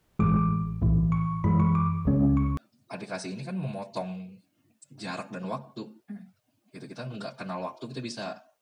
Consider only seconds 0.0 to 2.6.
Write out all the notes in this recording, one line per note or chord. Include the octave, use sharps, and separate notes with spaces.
A1 A2 E3 G#3 D6
B1 A2 E3
C#6
F#2 E3 G#3 B5
C#6
D6
C#2 C#3 G#3 C#4
C#6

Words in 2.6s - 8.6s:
aplikasi ini kan memotong jarak dan waktu. Hmm. Gitu kita nggak kenal waktu kita bisa